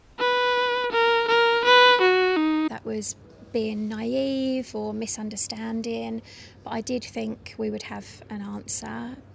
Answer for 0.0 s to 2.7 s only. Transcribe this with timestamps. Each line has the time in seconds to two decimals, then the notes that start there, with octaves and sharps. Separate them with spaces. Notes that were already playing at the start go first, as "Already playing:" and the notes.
0.19 B4
0.92 A#4
1.28 A#4
1.65 B4
2.01 F#4
2.37 D#4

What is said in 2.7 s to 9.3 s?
that was being naive or misunderstanding, but I did think we would have an answer.